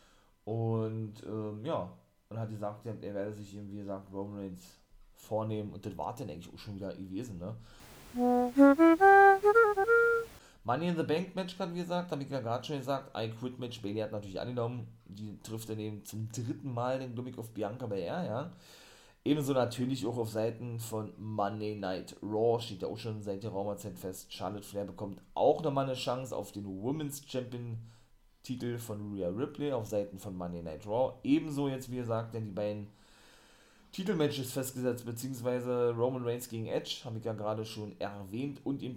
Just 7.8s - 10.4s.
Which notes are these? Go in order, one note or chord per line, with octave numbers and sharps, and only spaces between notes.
B3
C#4
E4
G4
G#4
A#4
G#4
G4
A#4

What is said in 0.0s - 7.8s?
Und ähm, ja, und hat gesagt, er werde sich eben, wie gesagt, Roman Reigns vornehmen und das war dann eigentlich auch schon wieder gewesen, ne?